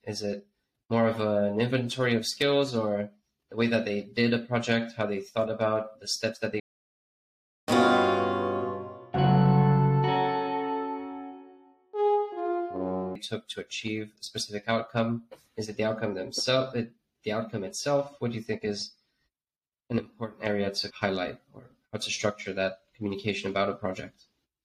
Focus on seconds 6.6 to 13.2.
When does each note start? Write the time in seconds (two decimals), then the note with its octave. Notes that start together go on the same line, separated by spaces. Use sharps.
7.68 G2 B2 C#4 F4
9.14 G1 C#3 F#3 F#4 A4 F#5
10.04 C#4 F#4 A#5
11.94 G#4
12.33 F4
12.72 F#2